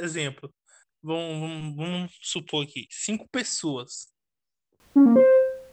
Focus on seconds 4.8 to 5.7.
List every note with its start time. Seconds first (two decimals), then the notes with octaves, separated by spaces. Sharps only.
4.96 C#4
5.06 A#3
5.16 C5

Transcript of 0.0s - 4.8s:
exemplo. Vamos, vamos, vamos supor aqui, cinco pessoas.